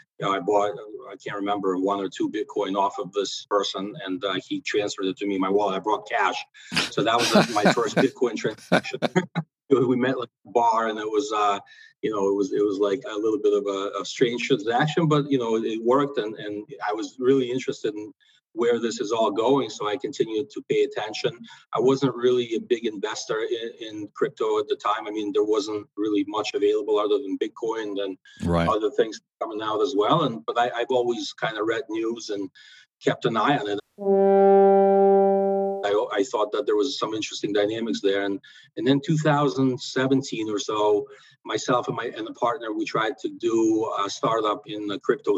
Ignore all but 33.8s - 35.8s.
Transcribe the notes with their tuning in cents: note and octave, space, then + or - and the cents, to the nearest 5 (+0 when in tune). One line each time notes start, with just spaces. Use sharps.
G3 +0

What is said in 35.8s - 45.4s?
I, I thought that there was some interesting dynamics there. And and then 2017 or so, myself and my and the partner we tried to do a startup in the crypto